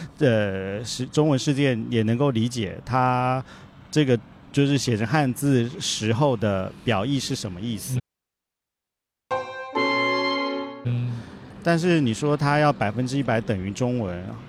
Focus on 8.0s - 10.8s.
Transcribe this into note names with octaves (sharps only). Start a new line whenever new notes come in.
C5 G5
B2 C#4 A4 C6